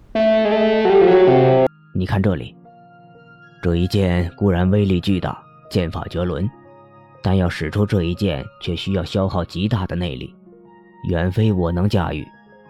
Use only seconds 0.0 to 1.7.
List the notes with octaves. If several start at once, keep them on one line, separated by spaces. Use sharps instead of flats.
A3
G#3
A3
F#3
G3
F3
F#3
C3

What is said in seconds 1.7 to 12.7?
你看这里，这一剑固然威力巨大，剑法绝伦，但要使出这一剑，却需要消耗极大的内力。远非我能驾驭，